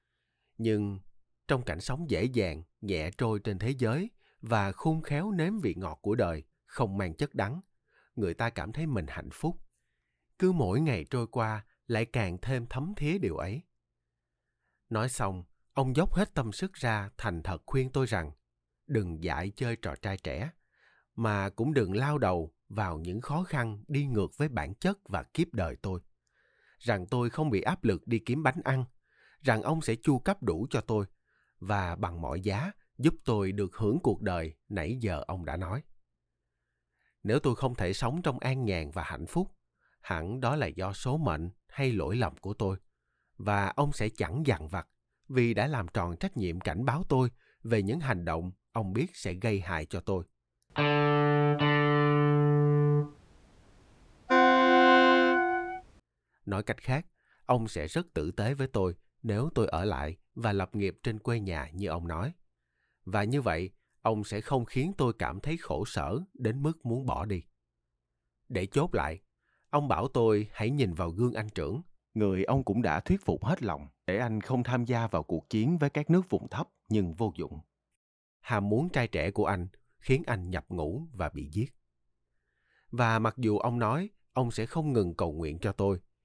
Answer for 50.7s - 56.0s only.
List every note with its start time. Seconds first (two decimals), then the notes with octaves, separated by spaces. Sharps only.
50.78 D3
51.61 D3
54.31 C4 F4 F#5